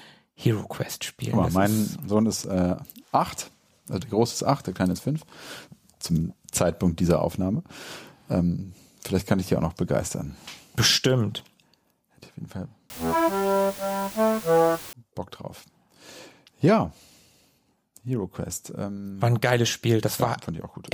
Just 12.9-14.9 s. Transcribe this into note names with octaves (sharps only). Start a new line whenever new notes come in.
E2
E4
G3
G3
A3
E3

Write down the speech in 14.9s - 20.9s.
Bock drauf. Ja, Hero Quest. Ähm, war ein geiles Spiel. Das war auch gut.